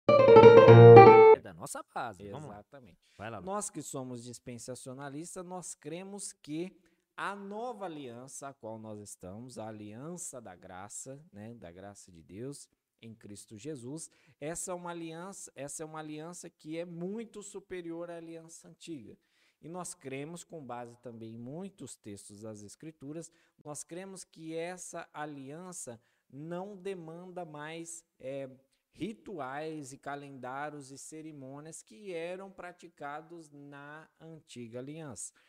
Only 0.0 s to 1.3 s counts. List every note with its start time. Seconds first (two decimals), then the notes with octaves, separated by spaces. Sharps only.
0.09 D5
0.19 C5
0.28 A#4
0.36 A4
0.43 A#4
0.57 C5
0.67 A#2 F3 A#4
0.96 G4
1.06 A4